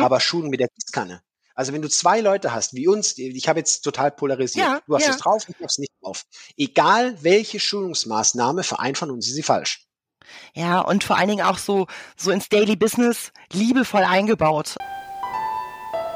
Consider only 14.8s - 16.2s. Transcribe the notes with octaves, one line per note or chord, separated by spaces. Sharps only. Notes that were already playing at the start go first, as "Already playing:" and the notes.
Already playing: G5
B5
A5
E5